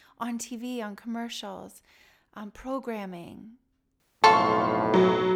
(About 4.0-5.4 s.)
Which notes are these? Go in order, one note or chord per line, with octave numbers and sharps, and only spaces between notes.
B1 F2 A2 A4 F5 C6 C#6
F#3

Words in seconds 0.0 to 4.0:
on TV, on commercials, on programming.